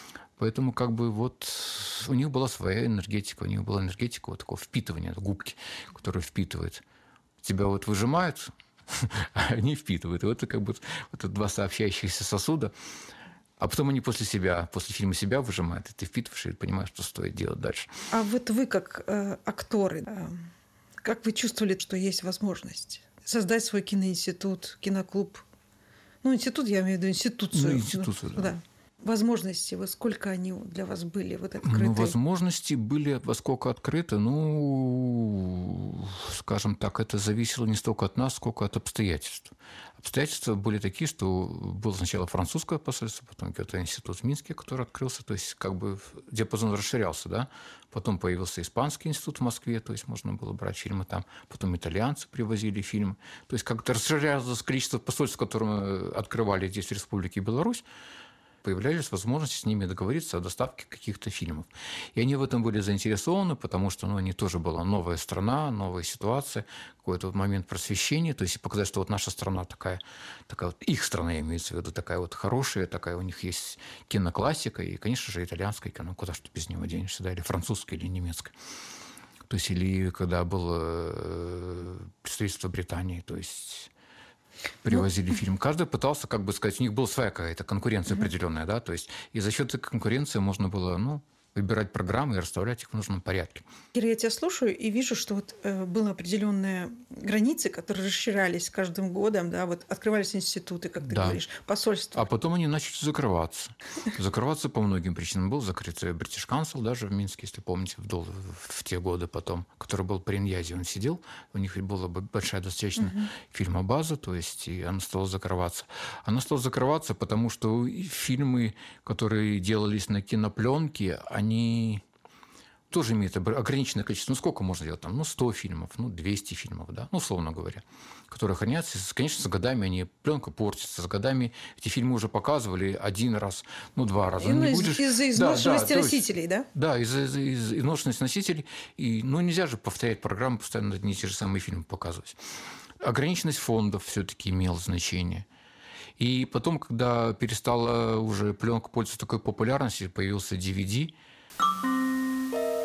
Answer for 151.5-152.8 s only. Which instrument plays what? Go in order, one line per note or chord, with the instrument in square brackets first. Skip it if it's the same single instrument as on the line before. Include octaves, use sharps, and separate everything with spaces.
[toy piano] D6 E6
[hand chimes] C4 C6 A#6
A#4 D#5 E5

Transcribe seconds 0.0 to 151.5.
Поэтому как бы вот у них была своя энергетика, у них была энергетика вот такого впитывания, губки, которая впитывает. Тебя вот выжимают, они впитывают. И вот это как бы вот это два сообщающихся сосуда. А потом они после себя, после фильма себя выжимают, и ты впитываешь и понимаешь, что стоит делать дальше. А вот вы как э, акторы, э, как вы чувствовали, что есть возможность создать свой киноинститут, киноклуб? Ну, институт, я имею в виду институцию. Ну, институцию, да. да возможности, вот сколько они для вас были вот открыты? Ну, возможности были во сколько открыты, ну, скажем так, это зависело не столько от нас, сколько от обстоятельств. Обстоятельства были такие, что было сначала французское посольство, потом какой-то институт в Минске, который открылся, то есть как бы диапазон расширялся, да. Потом появился испанский институт в Москве, то есть можно было брать фильмы там, потом итальянцы привозили фильмы. То есть как-то расширялось количество посольств, которые открывали здесь в Республике Беларусь, появлялись возможности с ними договориться о доставке каких-то фильмов. И они в этом были заинтересованы, потому что ну, они тоже была новая страна, новая ситуация, какой-то момент просвещения, то есть показать, что вот наша страна такая, такая вот их страна имеется в виду, такая вот хорошая, такая у них есть киноклассика, и, конечно же, итальянское кино, куда что без него денешься, да, или французское, или немецкое. То есть, или когда было э, представительство Британии, то есть привозили ну, фильм. Каждый пытался, как бы сказать, у них была своя какая-то конкуренция угу. определенная, да, то есть и за счет этой конкуренции можно было, ну, выбирать программы и расставлять их в нужном порядке. Кира, я тебя слушаю и вижу, что вот э, были определенные границы, которые расширялись каждым годом, да, вот открывались институты, как ты да. говоришь, посольства. А потом они начали закрываться. Закрываться по многим причинам. Был закрыт British Council даже в Минске, если помните, в, дол, в те годы потом, который был при Иньязе, он сидел, у них была большая достаточно угу. фильмобаза, то есть и она стала закрываться. Она стала закрываться, потому что фильмы, которые делались на кинопленке, они тоже имеют ограниченное количество. Ну, сколько можно делать там? Ну, 100 фильмов, ну, 200 фильмов, да, ну, условно говоря, которые хранятся. Конечно, с годами они, пленка портится, с годами эти фильмы уже показывали один раз, ну, два раза. Ну, из- будешь... Из-за изношенности да, да, носителей, да? Да, из-за, из из изношенности носителей. И, ну, нельзя же повторять программу, постоянно одни и те же самые фильмы показывать. Ограниченность фондов все-таки имела значение– и потом, когда перестала уже пленка пользоваться такой популярностью, появился DVD,